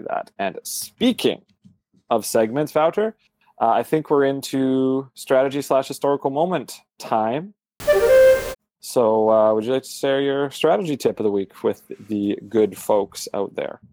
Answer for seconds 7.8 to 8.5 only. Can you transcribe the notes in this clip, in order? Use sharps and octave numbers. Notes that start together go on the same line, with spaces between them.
D5
G4
A#4
C5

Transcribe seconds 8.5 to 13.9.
So, uh, would you like to share your strategy tip of the week with the good folks out there?